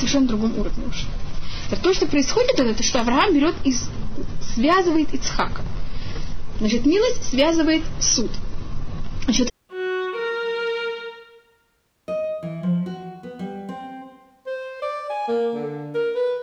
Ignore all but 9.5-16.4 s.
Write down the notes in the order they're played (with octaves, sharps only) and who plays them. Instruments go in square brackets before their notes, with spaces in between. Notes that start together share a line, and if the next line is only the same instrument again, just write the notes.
[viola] F#4
A#4
[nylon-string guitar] D#5
E3
F3
F#4
B3
G3
C4
[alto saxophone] C5
D5
G#5
A#3
D3
A#4
B4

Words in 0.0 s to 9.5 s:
совершенно другом уровне уже. То, что происходит, это что Авраам берет и связывает Ицхака. Значит, милость связывает суд. Значит,